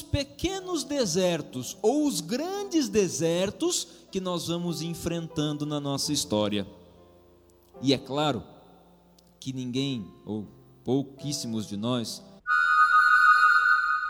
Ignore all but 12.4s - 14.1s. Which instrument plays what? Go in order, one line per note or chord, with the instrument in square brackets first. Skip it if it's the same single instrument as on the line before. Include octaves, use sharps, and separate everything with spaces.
[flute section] D#6 F6 F#6